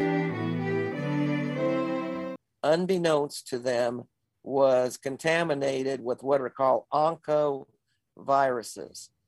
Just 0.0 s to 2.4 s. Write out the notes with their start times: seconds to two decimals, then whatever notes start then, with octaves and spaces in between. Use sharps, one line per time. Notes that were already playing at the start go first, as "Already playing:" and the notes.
Already playing: E3 B3 D4 G4
0.32 A2 E3 B3 F#4
0.62 G4
0.93 D3 F#3 B3 D4 D5
1.55 F#3 C4 E4 C5